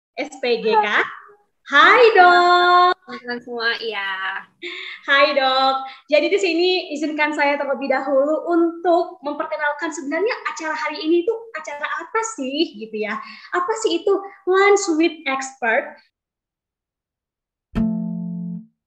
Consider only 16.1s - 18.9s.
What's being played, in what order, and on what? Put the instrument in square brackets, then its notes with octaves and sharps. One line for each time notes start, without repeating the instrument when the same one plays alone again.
[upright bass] F3 A3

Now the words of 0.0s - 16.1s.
SPGK. Hai dok. Teman semua, ya. Hai dok. Jadi di sini izinkan saya terlebih dahulu untuk memperkenalkan sebenarnya acara hari ini itu acara apa sih gitu ya? Apa sih itu Lunch with Expert?